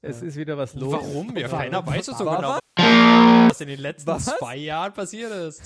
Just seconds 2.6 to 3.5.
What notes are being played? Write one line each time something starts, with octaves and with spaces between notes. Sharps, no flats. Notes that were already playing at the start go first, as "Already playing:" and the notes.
F3 A#3